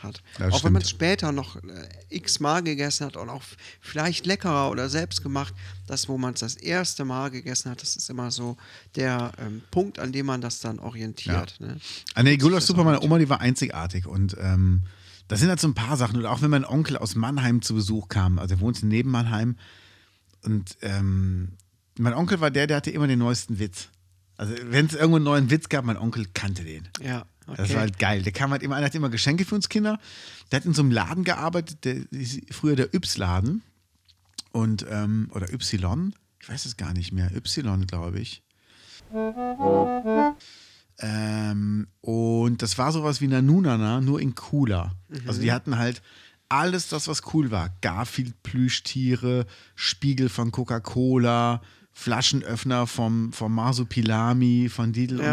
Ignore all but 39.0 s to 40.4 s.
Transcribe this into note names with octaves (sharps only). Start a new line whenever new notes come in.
A3
B3
G2 E3 C#4
C#4
B3
A3
D4